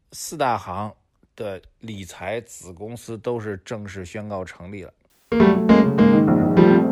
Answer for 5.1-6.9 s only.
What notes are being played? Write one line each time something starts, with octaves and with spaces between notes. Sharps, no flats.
A#3
F#3 G3 A3
A3
G#3 A#3 C#4
C#3
G#2 G#3 A#3
D#3
A#1
A#1
F3 G3 A3
C4